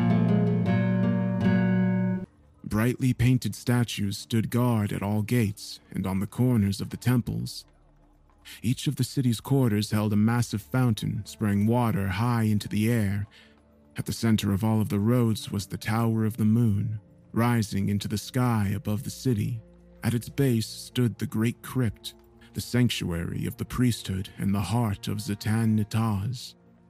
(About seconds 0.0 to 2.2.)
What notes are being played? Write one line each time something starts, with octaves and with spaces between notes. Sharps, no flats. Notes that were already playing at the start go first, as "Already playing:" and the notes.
Already playing: A#2 F3
A3
G#3
A3
A#2 F#3
A#3
A#2 F#3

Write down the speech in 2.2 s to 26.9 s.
Brightly painted statues stood guard at all gates and on the corners of the temples. Each of the city's quarters held a massive fountain spraying water high into the air. At the center of all of the roads was the Tower of the Moon, rising into the sky above the city. At its base stood the Great Crypt, the sanctuary of the priesthood and the heart of Zatan Nataz.